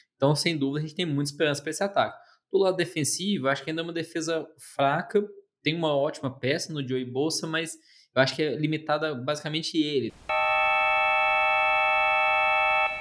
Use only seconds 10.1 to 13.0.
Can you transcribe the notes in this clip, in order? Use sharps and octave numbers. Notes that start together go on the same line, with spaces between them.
D#5 G5 A5 C#6 E6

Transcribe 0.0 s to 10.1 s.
então, sem dúvida, a gente tem muita esperança para esse ataque. Do lado defensivo, acho que ainda é uma defesa fraca. Tem uma ótima peça no Joey Bolsa, mas eu acho que é limitada basicamente ele.